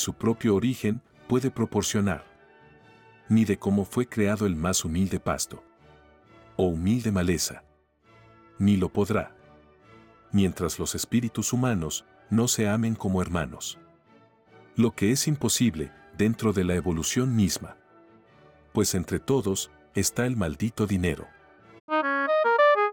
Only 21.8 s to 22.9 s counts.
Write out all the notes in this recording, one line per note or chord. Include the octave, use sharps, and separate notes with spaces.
D#4
C#4
D#5
A#4
D5
G#4